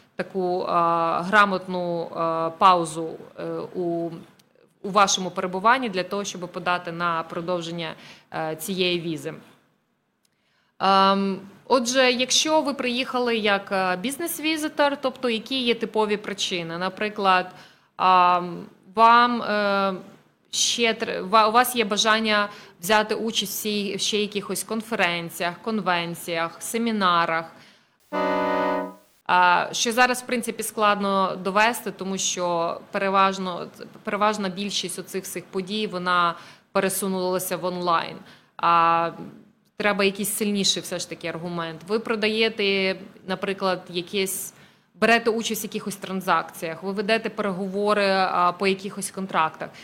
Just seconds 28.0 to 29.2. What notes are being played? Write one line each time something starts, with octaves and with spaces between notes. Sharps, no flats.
F#3 C#4 D4 B4 D#5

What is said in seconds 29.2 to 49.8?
Що зараз, в принципі, складно довести, тому що переважно переважна більшість оцих всіх подій вона пересунулася в онлайн. А треба якийсь сильніший все ж таки аргумент. Ви продаєте, наприклад, якісь. Берете участь в якихось транзакціях, ви ведете переговори а, по якихось контрактах.